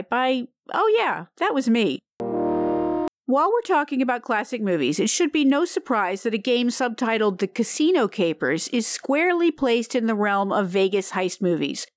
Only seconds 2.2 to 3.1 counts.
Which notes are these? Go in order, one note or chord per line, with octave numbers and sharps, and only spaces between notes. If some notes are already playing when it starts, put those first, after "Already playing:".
Already playing: A#2 G3 A#3
D#4 F4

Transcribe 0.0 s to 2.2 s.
by, oh yeah, that was me.